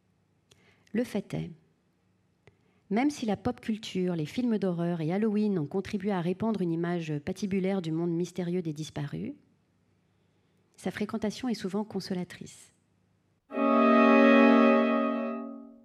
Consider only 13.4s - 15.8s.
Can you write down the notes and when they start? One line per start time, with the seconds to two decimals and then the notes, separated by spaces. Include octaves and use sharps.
13.54 A#3 C#4 G4 D#5 E5